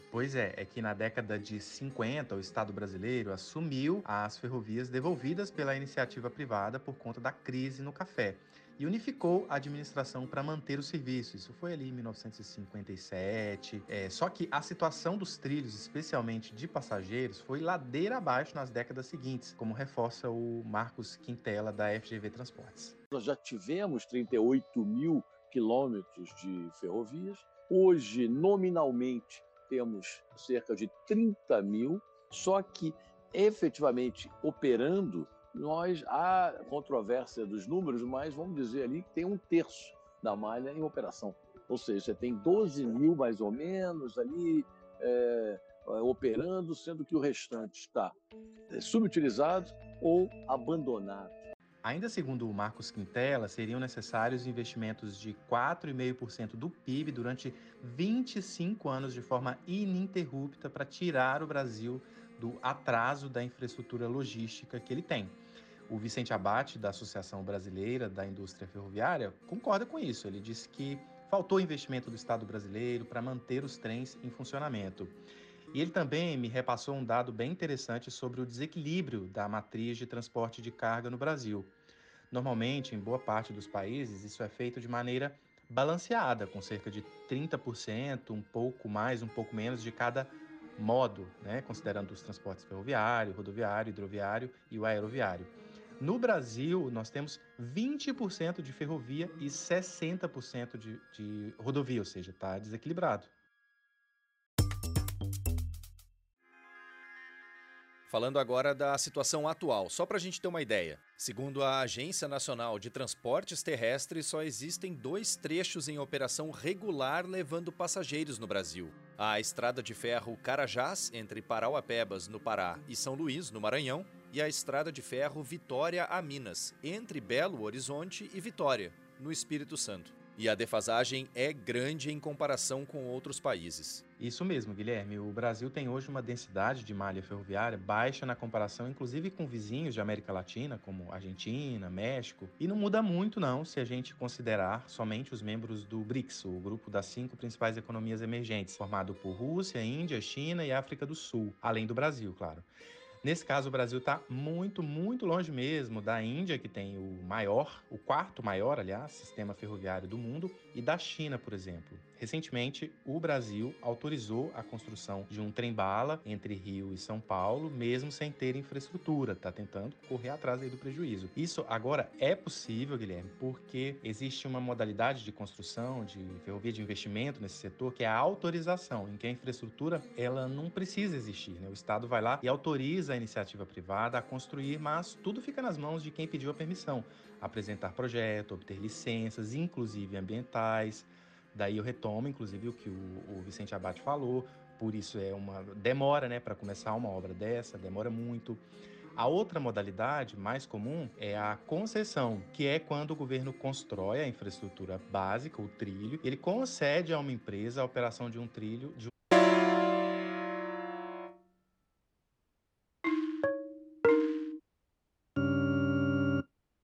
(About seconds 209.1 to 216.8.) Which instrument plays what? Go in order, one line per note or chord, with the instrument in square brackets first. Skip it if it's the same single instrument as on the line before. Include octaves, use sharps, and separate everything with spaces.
[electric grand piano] F#3 E4 F4 D5 F5
[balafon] D#4 E4
[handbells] C#5
[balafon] D4 D#4 [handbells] A#4
[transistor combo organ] G2 C#3 C#4 D4 F6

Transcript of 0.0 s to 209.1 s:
Pois é, é que na década de 50 o Estado brasileiro assumiu as ferrovias devolvidas pela iniciativa privada por conta da crise no café e unificou a administração para manter o serviço. Isso foi ali em 1957. É, só que a situação dos trilhos, especialmente de passageiros, foi ladeira abaixo nas décadas seguintes, como reforça o Marcos Quintela da FGV Transportes. Nós já tivemos 38 mil quilômetros de ferrovias. Hoje, nominalmente, temos cerca de 30 mil, só que efetivamente operando nós há controvérsia dos números, mas vamos dizer ali que tem um terço da malha em operação. Ou seja, você tem 12 mil mais ou menos ali é, é, operando, sendo que o restante está é, subutilizado ou abandonado. Ainda segundo o Marcos Quintela, seriam necessários investimentos de 4,5% do PIB durante 25 anos de forma ininterrupta para tirar o Brasil do atraso da infraestrutura logística que ele tem. O Vicente Abate, da Associação Brasileira da Indústria Ferroviária, concorda com isso. Ele disse que faltou investimento do Estado brasileiro para manter os trens em funcionamento. E ele também me repassou um dado bem interessante sobre o desequilíbrio da matriz de transporte de carga no Brasil. Normalmente, em boa parte dos países, isso é feito de maneira balanceada, com cerca de 30%, um pouco mais, um pouco menos de cada modo, né? considerando os transportes ferroviário, rodoviário, hidroviário e o aeroviário. No Brasil, nós temos 20% de ferrovia e 60% de, de rodovia, ou seja, está desequilibrado. Falando agora da situação atual, só para a gente ter uma ideia. Segundo a Agência Nacional de Transportes Terrestres, só existem dois trechos em operação regular levando passageiros no Brasil. A estrada de ferro Carajás, entre Parauapebas, no Pará, e São Luís, no Maranhão, e a estrada de ferro Vitória a Minas, entre Belo Horizonte e Vitória, no Espírito Santo. E a defasagem é grande em comparação com outros países. Isso mesmo, Guilherme. O Brasil tem hoje uma densidade de malha ferroviária baixa na comparação, inclusive com vizinhos de América Latina, como Argentina, México. E não muda muito, não, se a gente considerar somente os membros do BRICS, o grupo das cinco principais economias emergentes, formado por Rússia, Índia, China e África do Sul, além do Brasil, claro. Nesse caso, o Brasil está muito, muito longe mesmo da Índia, que tem o maior, o quarto maior, aliás, sistema ferroviário do mundo, e da China, por exemplo. Recentemente, o Brasil autorizou a construção de um trem-bala entre Rio e São Paulo, mesmo sem ter infraestrutura. Está tentando correr atrás aí do prejuízo. Isso agora é possível, Guilherme, porque existe uma modalidade de construção de ferrovia de investimento nesse setor que é a autorização, em que a infraestrutura ela não precisa existir. Né? O Estado vai lá e autoriza a iniciativa privada a construir, mas tudo fica nas mãos de quem pediu a permissão. Apresentar projeto, obter licenças, inclusive ambientais. Daí eu retomo, inclusive, o que o, o Vicente Abate falou. Por isso é uma demora, né, para começar uma obra dessa, demora muito. A outra modalidade mais comum é a concessão, que é quando o governo constrói a infraestrutura básica, o trilho, ele concede a uma empresa a operação de um trilho, de